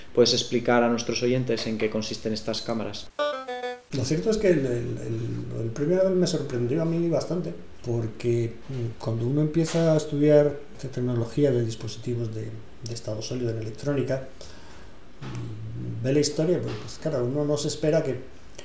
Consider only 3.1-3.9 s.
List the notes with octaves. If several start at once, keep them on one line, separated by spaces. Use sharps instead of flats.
D4
C4
B3
B3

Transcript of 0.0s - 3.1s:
¿Puedes explicar a nuestros oyentes en qué consisten estas cámaras?